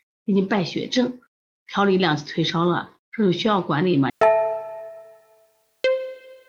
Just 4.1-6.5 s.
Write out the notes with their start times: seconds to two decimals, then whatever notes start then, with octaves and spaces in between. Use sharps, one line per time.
4.21 A4 E5 A5
5.84 C5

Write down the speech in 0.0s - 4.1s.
已经败血症，调理两次退烧了，说有需要管理吗？